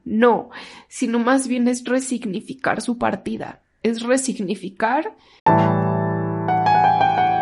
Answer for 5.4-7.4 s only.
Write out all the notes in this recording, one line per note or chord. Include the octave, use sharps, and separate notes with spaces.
A2 E3 G3 A5
F#5
G#5
F#5
G5
G5
F#5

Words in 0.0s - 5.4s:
No, sino más bien es resignificar su partida. Es resignificar